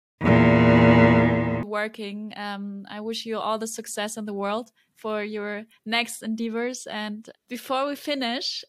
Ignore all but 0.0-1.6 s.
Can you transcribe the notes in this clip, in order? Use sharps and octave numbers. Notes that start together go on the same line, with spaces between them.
E2 A#2